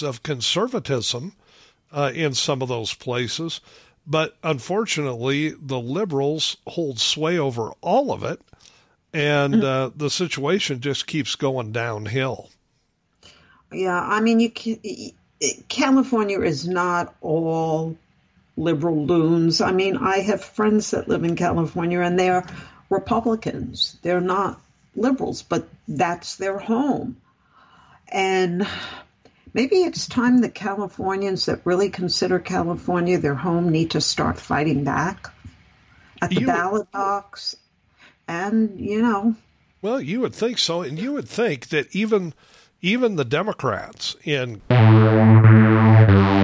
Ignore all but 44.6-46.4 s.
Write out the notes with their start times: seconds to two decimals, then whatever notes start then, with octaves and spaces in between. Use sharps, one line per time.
44.70 B2
44.79 A2
45.44 A2
46.08 G2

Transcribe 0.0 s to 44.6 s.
of conservatism uh, in some of those places. But unfortunately, the liberals hold sway over all of it, and mm. uh, the situation just keeps going downhill. Yeah, I mean, you can, California is not all liberal loons. I mean, I have friends that live in California, and they're Republicans. They're not liberals, but that's their home. And Maybe it's time the Californians that really consider California their home need to start fighting back at the you, ballot box. And, you know. Well, you would think so. And you would think that even even the Democrats in